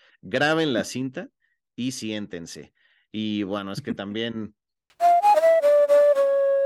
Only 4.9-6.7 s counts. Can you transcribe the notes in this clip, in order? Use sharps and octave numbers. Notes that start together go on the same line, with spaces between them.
F5
G#5
D#5
E5
D5
D5
C#5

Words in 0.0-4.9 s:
graben la cinta y siéntense. Y bueno, es que también